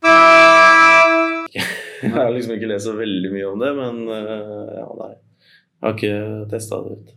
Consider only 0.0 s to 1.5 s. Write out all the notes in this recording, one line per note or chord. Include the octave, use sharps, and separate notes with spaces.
E4 D6 E6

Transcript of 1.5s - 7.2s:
ikke. Jeg har liksom ikke lest så veldig mye om det, men eh, ja, nei. Jeg har ikke testa det ut.